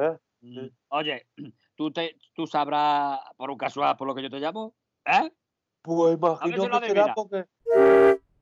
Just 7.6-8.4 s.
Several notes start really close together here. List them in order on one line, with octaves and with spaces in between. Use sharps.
A#4 E5 G4 C#4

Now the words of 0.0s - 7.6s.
¿Eh? Mm, Oye, ¿tú, te, ¿tú sabrás por un casual por lo que yo te llamo? ¿Eh? Pues imagino que será porque,